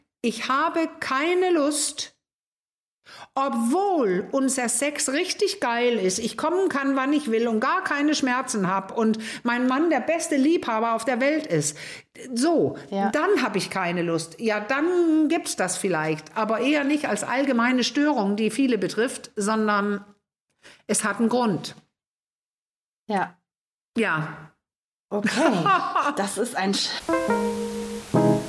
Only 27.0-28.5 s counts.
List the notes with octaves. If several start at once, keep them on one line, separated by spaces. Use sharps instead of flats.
E4 C5
G#3 A#4
C3 E3 G#3 D#4 E4 G#4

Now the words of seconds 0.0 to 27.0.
ich habe keine Lust, obwohl unser Sex richtig geil ist, ich kommen kann, wann ich will und gar keine Schmerzen habe und mein Mann der beste Liebhaber auf der Welt ist. So, Ja. dann habe ich keine Lust. Ja, dann gibt's das vielleicht, aber eher nicht als allgemeine Störung, die viele betrifft, sondern es hat einen Grund. Ja. Ja, Okay, das ist ein,